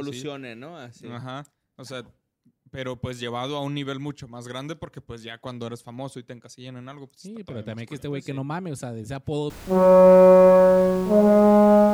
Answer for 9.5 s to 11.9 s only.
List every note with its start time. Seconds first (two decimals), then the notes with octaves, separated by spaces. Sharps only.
9.70 F#3
11.08 G#3